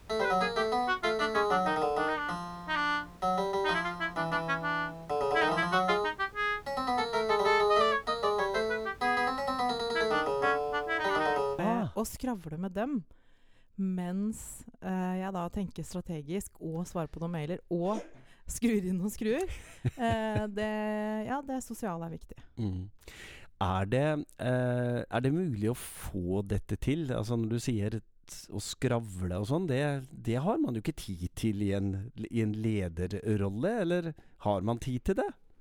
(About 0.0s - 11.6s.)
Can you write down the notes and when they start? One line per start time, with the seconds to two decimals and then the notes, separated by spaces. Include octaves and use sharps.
0.10 A3
0.20 G3 C5
0.25 B4
0.30 F#3
0.41 A#3 G#4
0.56 A3 G4
0.72 B3
0.88 F#4
1.03 A3 F4
1.19 A3 D4
1.34 G#3 C#4
1.50 F#3 D4
1.66 D#3 D#4
1.76 D#3
1.82 D3
1.97 D#3 D4
2.08 D#4
2.18 D4
2.29 F3
2.68 D#4
2.75 D4
3.22 F#3
3.38 G3
3.53 G3
3.65 D#4
3.69 F3
3.74 E4
3.84 F4
4.00 E4
4.16 E3 D4
4.31 E3 D4
4.48 C#4
4.63 D4
5.10 D3
5.21 C#3
5.31 D3 E4
5.42 D#3 D#4
5.48 E3
5.52 F3
5.57 E4
5.63 F3
5.72 F#3 F#4
5.88 G#3 F4
6.04 D#4
6.19 G4
6.35 G#4
6.67 C#4
6.77 C4
6.87 B3
6.97 A#3 A4
7.13 A3 A#4
7.29 G#3 A4
7.39 G3
7.45 G#3 A4
7.60 G#3
7.69 D#5
7.76 A3 D5
7.92 C#5
8.07 A#3 D#5
8.23 G#3 D5
8.39 G3 C#5
8.54 A3 C5
8.70 B4
8.85 G4
9.01 B3 G#4
9.17 B3
9.27 C4
9.38 C#4
9.48 C4
9.59 B3
9.69 A#3
9.80 A#3
9.90 A#3
9.95 E4
10.00 A3
10.11 D#3 D4
10.26 C#3
10.42 D3 C#4
10.73 D4
10.88 E4
10.99 D#4
11.04 G3
11.10 D4
11.15 D#3 D#4
11.26 D3
11.36 C#3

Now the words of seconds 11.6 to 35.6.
det, å skravle med dem mens eh, jeg da tenker strategisk og svarer på noen mailer og skrur inn noen skruer, eh, det, ja, det sosiale er viktig. Mm. Er, det, eh, er det mulig å få dette til? Altså Når du sier å skravle og sånn, det, det har man jo ikke tid til i en, i en lederrolle, eller har man tid til det?